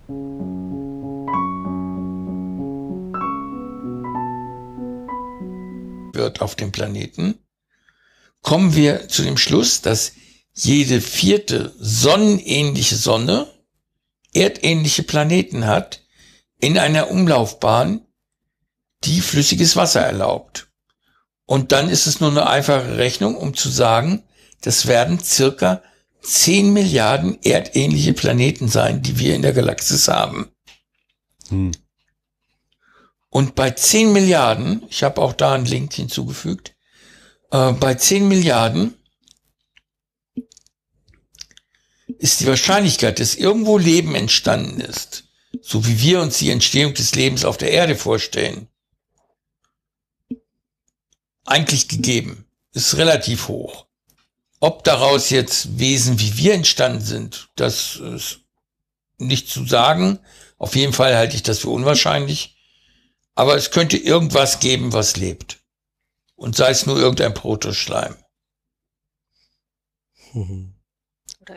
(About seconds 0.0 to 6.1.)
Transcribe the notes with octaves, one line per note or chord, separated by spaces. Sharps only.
C#3
F#2
C#3
C#3
B5
F#2 C#6
F#2
F#2
F#2
C#3
F#3
E6
C#2 C#6
B3
B2
B5
B2 A5
B3
B3
B3 B5
F#3
B3